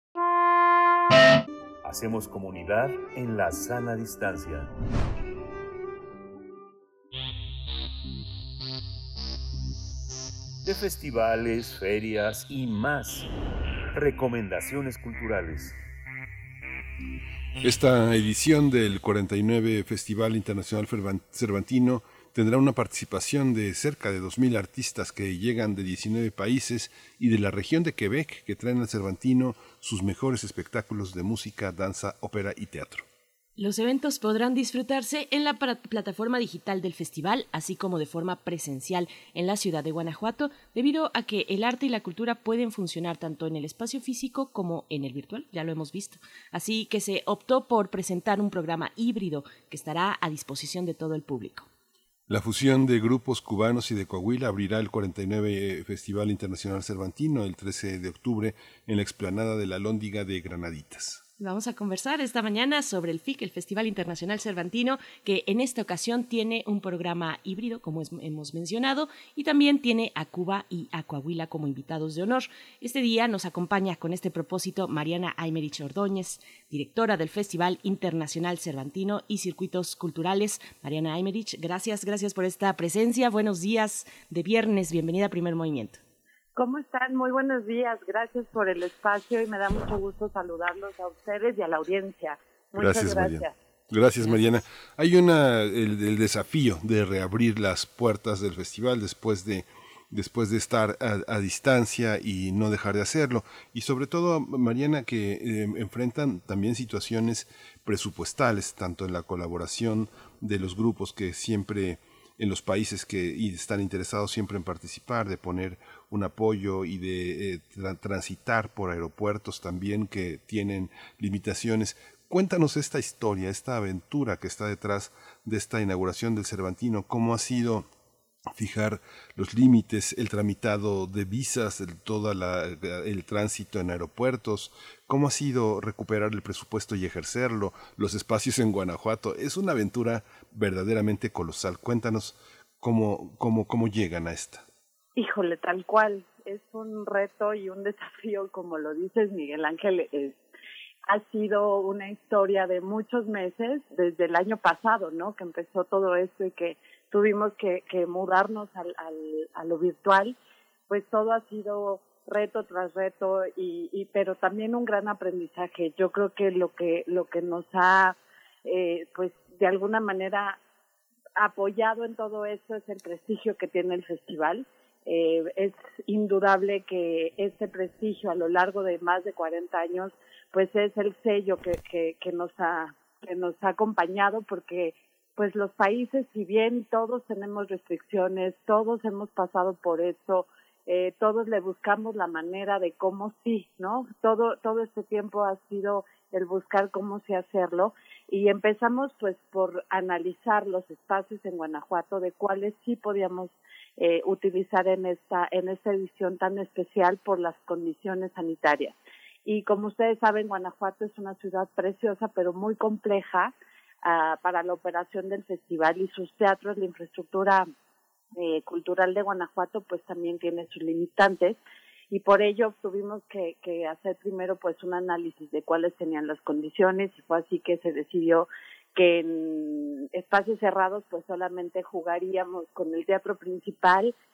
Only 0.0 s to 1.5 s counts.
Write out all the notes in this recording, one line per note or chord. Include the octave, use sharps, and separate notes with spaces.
F4
D2 C4 E5